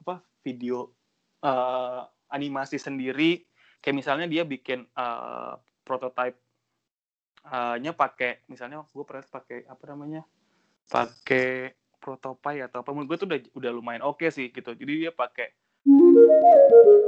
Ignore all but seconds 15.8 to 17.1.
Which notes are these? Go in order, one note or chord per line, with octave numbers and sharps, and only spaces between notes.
C#4
F4
A#4
D#5
F5
D#5
C#5
A#4
G#4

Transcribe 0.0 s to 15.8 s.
Apa video uh, animasi sendiri, kayak misalnya dia bikin uh, prototype nya pakai misalnya gue pernah pakai apa namanya pakai prototype atau apa menurut gue tuh udah udah lumayan oke okay sih gitu jadi dia pakai